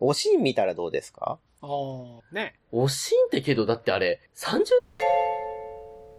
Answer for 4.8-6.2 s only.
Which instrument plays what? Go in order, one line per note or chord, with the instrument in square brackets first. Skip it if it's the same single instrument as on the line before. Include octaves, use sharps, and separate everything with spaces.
[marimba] A4 C5 C#5 F5 A5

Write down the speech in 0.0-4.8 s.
おしん見たらどうですか？ああ。ね。おしんってけど、だってあれ、30年